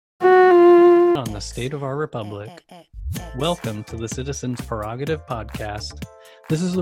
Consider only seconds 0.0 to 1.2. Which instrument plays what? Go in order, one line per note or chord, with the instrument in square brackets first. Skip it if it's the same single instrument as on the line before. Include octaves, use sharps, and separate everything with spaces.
[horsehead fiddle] F#4
F4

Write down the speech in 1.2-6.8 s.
on the state of our republic. Welcome to the Citizens Prerogative Podcast. This is the